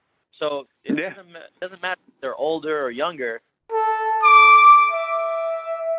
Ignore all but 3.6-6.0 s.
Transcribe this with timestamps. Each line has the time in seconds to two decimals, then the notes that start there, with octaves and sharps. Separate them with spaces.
3.72 A4
4.23 D6
4.91 E5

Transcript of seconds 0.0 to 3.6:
so it Yeah. doesn't doesn't matter if they're older or younger.